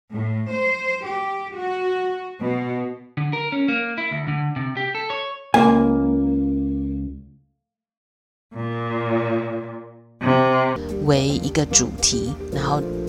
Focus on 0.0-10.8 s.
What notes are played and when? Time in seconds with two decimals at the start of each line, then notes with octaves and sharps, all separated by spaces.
0.12 A2
0.51 C5
1.05 G4
1.55 F#4
2.40 B2
3.17 D3
3.33 A#4
3.52 C#4
3.68 A#3
3.98 E4
4.11 D2
4.28 D3
4.56 C3
4.77 G4
4.95 A4
5.10 C#5
5.54 C#2 A#3 G#5
8.56 A#2
10.22 C3